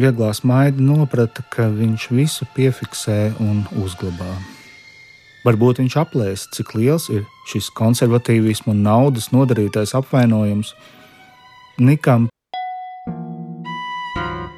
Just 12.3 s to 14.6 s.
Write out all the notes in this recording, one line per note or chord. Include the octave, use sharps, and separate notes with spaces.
F#5
E3 F3 A#3
B5
C#2 G2 D#3 F3 F#3